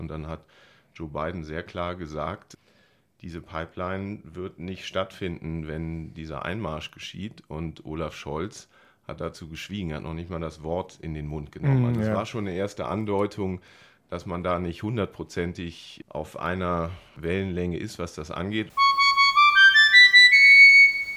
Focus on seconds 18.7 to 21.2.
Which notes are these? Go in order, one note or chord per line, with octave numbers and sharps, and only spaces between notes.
C#6
C#6
C#6
D6
G6
A6
B6
B6
C#7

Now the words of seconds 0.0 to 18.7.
Und dann hat Joe Biden sehr klar gesagt, diese Pipeline wird nicht stattfinden, wenn dieser Einmarsch geschieht. Und Olaf Scholz hat dazu geschwiegen, hat noch nicht mal das Wort in den Mund genommen. Mm, also ja. es war schon eine erste Andeutung, dass man da nicht hundertprozentig auf einer Wellenlänge ist, was das angeht.